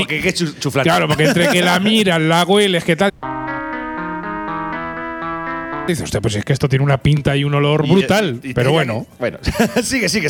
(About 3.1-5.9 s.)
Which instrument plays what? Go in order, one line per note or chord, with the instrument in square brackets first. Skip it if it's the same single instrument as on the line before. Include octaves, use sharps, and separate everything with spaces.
[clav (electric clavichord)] C3 [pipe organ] D#4
[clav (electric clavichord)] C#4
B3
F3
[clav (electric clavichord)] G#3 [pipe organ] D#4
[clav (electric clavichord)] E3
[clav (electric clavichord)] B3 [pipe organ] E4
[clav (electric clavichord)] B3
E3
C4
D3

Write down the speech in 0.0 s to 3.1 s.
porque que chu- chuflar. Claro, porque entre que la miras, la hueles, ¿qué tal?